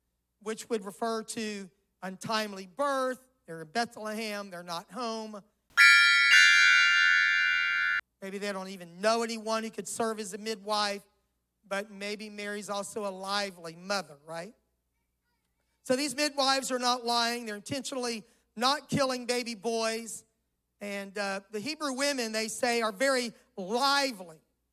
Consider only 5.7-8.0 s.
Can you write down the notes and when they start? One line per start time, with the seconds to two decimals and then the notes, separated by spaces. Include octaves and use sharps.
5.78 F6 G#6 A6 B6 C#7 D7
6.31 F#6 G6 A6 B6 C7 F7